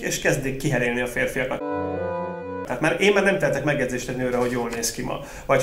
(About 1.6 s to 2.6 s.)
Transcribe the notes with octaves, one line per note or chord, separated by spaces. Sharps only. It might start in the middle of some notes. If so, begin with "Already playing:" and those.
Already playing: D3 B4
F#2
F3
F#2
F#2